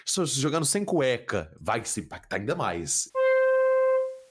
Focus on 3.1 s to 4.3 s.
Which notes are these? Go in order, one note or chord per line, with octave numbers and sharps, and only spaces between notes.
C5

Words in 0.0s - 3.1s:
Estou jogando sem cueca, vai se impactar ainda mais,